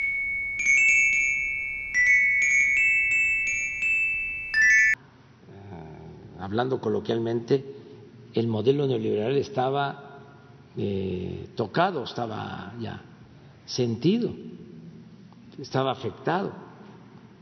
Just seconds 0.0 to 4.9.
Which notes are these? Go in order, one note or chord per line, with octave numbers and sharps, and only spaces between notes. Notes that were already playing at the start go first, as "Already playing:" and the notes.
Already playing: C#7
D7
C#7
E7
D7
D7
B6
C#7
D7
C#7
D7
E7
E7
D7
E7
A6
B6
C#7
D7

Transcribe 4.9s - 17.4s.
eh, hablando coloquialmente, el modelo neoliberal estaba eh, tocado, estaba ya sentido, estaba afectado.